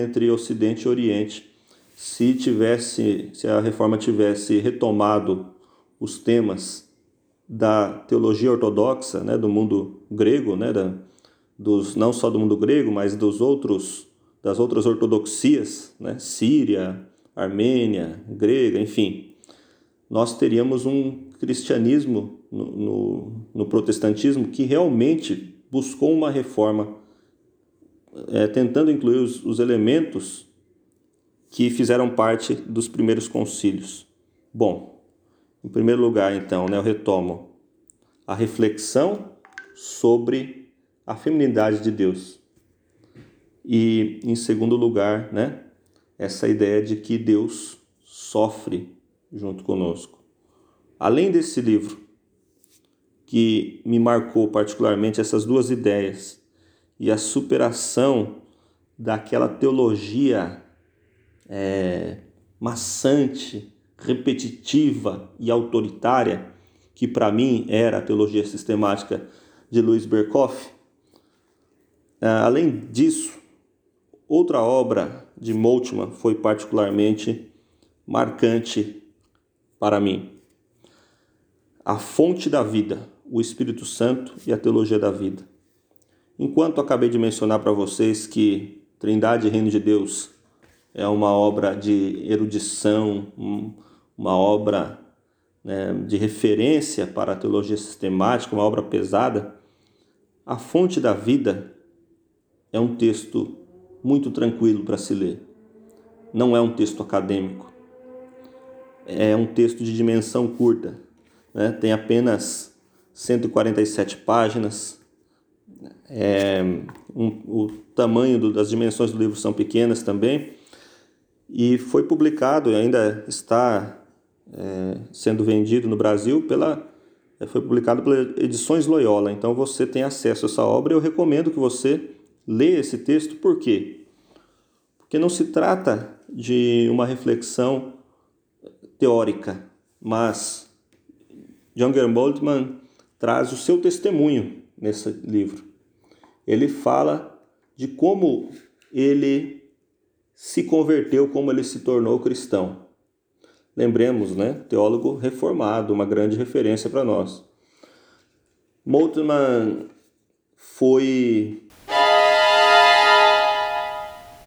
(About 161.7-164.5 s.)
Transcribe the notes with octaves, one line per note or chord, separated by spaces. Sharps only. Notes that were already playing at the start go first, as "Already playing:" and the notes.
G#4 D#5 F5 A5 B5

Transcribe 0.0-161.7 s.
entre Ocidente e Oriente. Se tivesse, se a reforma tivesse retomado os temas da teologia ortodoxa, né, do mundo grego, né, da, dos não só do mundo grego, mas dos outros das outras ortodoxias, né, Síria, Armênia, grega, enfim, nós teríamos um cristianismo no, no, no protestantismo que realmente buscou uma reforma, é, tentando incluir os, os elementos que fizeram parte dos primeiros concílios. Bom, em primeiro lugar, então, né, eu retomo a reflexão sobre a feminidade de Deus. E, em segundo lugar, né, essa ideia de que Deus sofre junto conosco. Além desse livro, que me marcou particularmente essas duas ideias e a superação daquela teologia é, maçante, repetitiva e autoritária que para mim era a teologia sistemática de Louis Berkhoff. É, além disso, outra obra de Moltmann foi particularmente marcante para mim. A fonte da vida, o Espírito Santo e a teologia da vida. Enquanto acabei de mencionar para vocês que Trindade e Reino de Deus é uma obra de erudição, uma obra né, de referência para a teologia sistemática, uma obra pesada, a fonte da vida é um texto muito tranquilo para se ler. Não é um texto acadêmico. É um texto de dimensão curta. Né? Tem apenas 147 páginas. É, um, o tamanho do, das dimensões do livro são pequenas também. E foi publicado e ainda está é, sendo vendido no Brasil pela é, foi publicado pela Edições Loyola. Então você tem acesso a essa obra. Eu recomendo que você ler esse texto, por quê? Porque não se trata de uma reflexão teórica, mas John Boltzmann traz o seu testemunho nesse livro. Ele fala de como ele se converteu, como ele se tornou cristão. Lembremos, né? Teólogo reformado, uma grande referência para nós. Moltmann foi